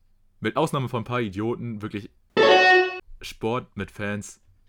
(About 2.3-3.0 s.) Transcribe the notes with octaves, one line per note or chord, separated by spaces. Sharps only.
A4
C#5
F#4